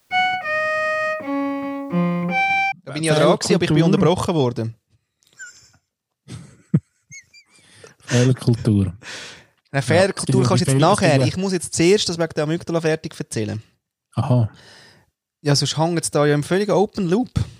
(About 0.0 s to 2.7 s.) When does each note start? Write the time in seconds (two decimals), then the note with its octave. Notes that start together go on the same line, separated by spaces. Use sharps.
0.12 F#5
0.45 D#5
1.24 C#4
1.91 F3
2.32 G5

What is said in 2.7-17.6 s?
bin ich ja dran gewesen, aber ich bin unterbrochen worden. Fehlerkultur. Eine Fehlerkultur es kannst du jetzt ja nachher. Ich muss jetzt zuerst das wegen der Amygdala fertig erzählen. Aha. Ja, sonst hängt es da ja im völligen Open Loop.